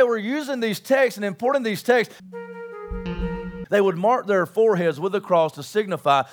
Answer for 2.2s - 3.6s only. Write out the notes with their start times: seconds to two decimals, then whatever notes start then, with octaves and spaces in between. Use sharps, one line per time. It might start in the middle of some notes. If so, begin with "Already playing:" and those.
Already playing: F#3
2.33 A#4
2.52 A#4
2.71 G#4
2.91 F#3 A#4
3.06 F3
3.19 F#3 A#4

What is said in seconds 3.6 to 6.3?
they would mark their foreheads with a cross to signify